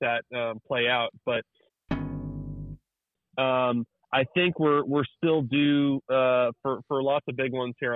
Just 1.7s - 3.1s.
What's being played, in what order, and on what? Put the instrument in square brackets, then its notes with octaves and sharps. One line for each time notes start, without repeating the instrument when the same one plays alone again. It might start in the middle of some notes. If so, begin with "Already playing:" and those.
[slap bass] G1 D#3 B3 C#4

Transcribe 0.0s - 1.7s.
that um, play out. But